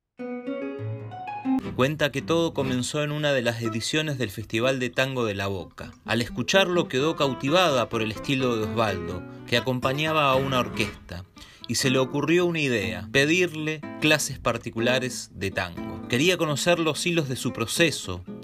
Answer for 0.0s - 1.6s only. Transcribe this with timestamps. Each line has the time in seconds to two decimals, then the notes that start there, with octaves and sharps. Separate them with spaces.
0.19 B3
0.47 C#4
0.62 G#4
0.79 A2
0.99 C2
1.11 F#5
1.27 G#5
1.45 C4